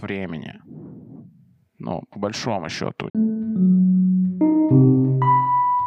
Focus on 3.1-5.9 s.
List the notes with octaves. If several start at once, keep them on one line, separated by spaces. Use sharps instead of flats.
A3
F#3
D#4
C3
B5